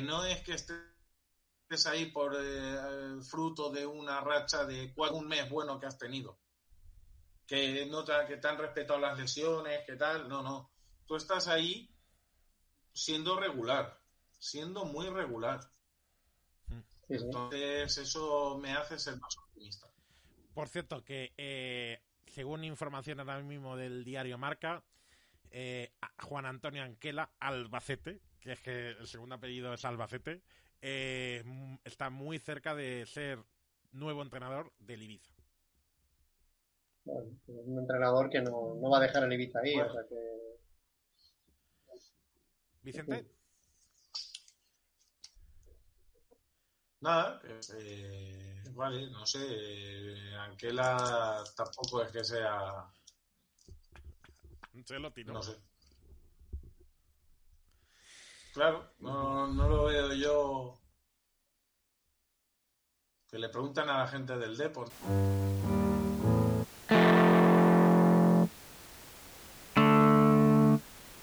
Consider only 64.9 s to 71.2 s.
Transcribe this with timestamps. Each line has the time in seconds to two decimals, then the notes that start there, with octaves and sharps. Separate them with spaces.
65.03 G2
65.61 D#2 G3
66.20 E2 A2
66.91 F3 A3
69.77 D3 A3